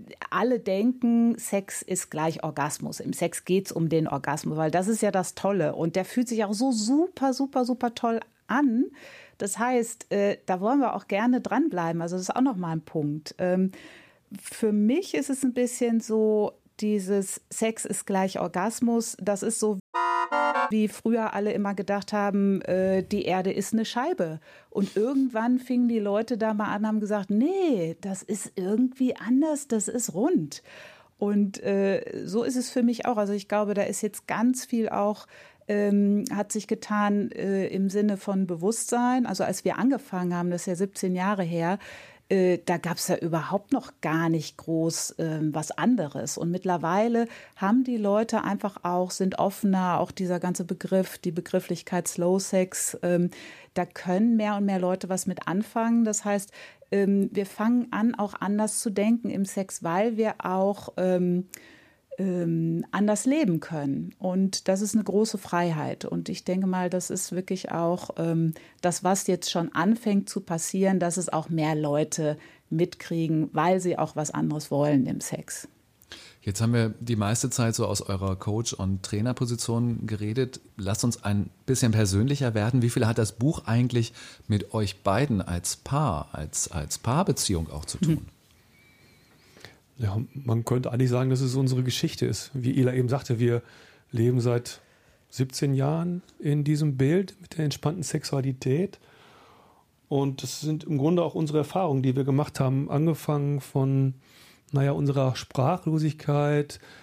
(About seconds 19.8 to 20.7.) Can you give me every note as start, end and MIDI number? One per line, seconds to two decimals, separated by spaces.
19.95 20.24 65
19.95 20.24 71
19.95 20.24 82
19.95 20.24 87
20.32 20.51 59
20.32 20.51 62
20.32 20.51 82
20.32 20.51 84
20.32 20.51 89
20.54 20.65 59
20.54 20.65 60
20.54 20.65 73
20.54 20.65 77
20.54 20.65 79
20.54 20.65 81